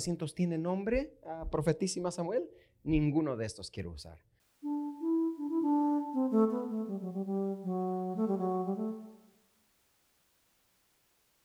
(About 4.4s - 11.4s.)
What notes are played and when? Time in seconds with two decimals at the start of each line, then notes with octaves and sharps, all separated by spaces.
4.63 D4
5.01 E4
5.38 D4
5.50 E4
5.62 D4
6.14 C4
6.31 A3
6.51 B3
6.70 A3
6.88 G3
7.01 F#3
7.13 G3
7.26 G3
7.63 F#3
8.16 A3
8.28 G3
8.38 F#3
8.66 G3
8.76 A3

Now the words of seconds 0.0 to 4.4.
asientos tiene nombre, ah, profetísima Samuel, ninguno de estos quiero usar.